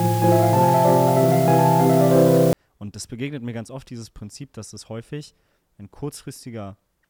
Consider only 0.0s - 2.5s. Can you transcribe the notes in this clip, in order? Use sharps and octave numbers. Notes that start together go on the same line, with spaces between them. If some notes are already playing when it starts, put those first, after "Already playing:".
Already playing: A2 F3 G#5
A2 F3 G#5
E5
F5
C3 F3 A5
G#5
E5
C3 F3 D5
F5
C3 E3 E5
F5
C3 E3 G#5
A5
C3 E3 F5
E5
D5
C3 E3 C5
B4